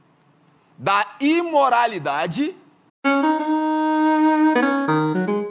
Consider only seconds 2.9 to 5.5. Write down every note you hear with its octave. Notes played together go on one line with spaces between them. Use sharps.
C#4
D#4
D#4
B3
C#4
D#3
F#3
G#3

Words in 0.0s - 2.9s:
da imoralidade